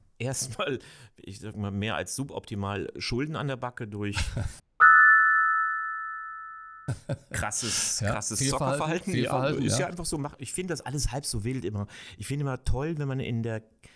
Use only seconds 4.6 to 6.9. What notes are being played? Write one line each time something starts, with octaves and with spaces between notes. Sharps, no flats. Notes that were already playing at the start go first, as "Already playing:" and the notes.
D#6 E6 F#6 A6